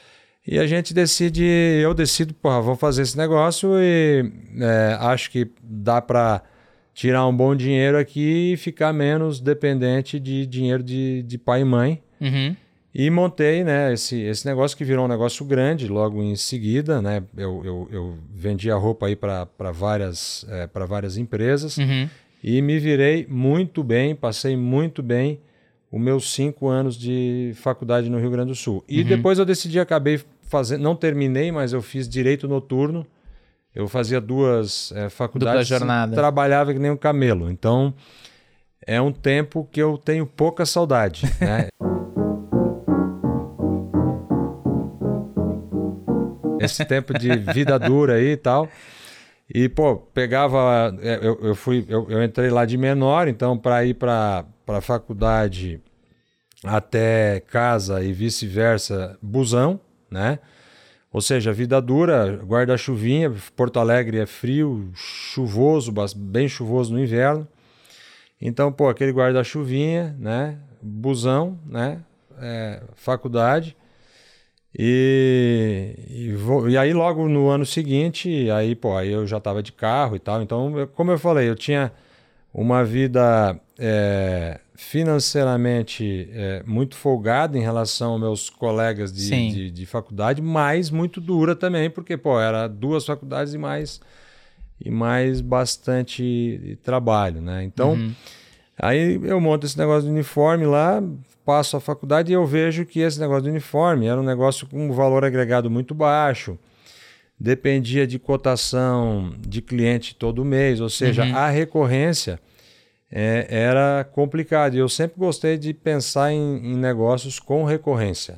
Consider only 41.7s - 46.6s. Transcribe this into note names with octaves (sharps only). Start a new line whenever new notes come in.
F#1 F#2 F3
F2 D#3 G#3
C2 A#2 F3 C4 F#4
F2 D#3 F#3 C#4
F1 D#2 C#3
F#1 F#2 D#3
F#1 F2 C3 D#3
D#2 C#3 F3
F1 D#2 C#3 F3 G#3
C2 C3 F3 G#3
F1 F2 D#3 G#3
F#2 D#3 G#3
C#2 C#3 F3 A#3
D#3 A#3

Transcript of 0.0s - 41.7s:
E a gente decide, eu decido, porra, vou fazer esse negócio e é, acho que dá para tirar um bom dinheiro aqui e ficar menos dependente de dinheiro de, de pai e mãe. Uhum. E montei né, esse, esse negócio que virou um negócio grande logo em seguida. Né, eu, eu, eu vendi a roupa aí para várias, é, várias empresas uhum. e me virei muito bem, passei muito bem os meus cinco anos de faculdade no Rio Grande do Sul. E uhum. depois eu decidi, acabei fazendo, não terminei, mas eu fiz direito noturno. Eu fazia duas é, faculdades, jornada. trabalhava que nem um camelo. Então é um tempo que eu tenho pouca saudade, né?